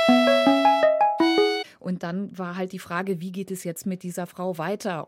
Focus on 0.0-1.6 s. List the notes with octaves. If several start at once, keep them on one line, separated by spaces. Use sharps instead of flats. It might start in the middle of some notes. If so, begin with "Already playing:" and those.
Already playing: E5
B3
C#5
C#4
G#5
D#5
G#5
E4 F#5
G#4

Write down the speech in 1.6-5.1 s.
Und dann war halt die Frage, wie geht es jetzt mit dieser Frau weiter?